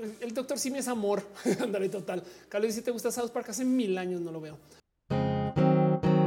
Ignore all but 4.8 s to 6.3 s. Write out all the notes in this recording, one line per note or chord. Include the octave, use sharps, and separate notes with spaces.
F2 C#3 G#3 C4
D#3 F#3 C4
D#3 F#3 C4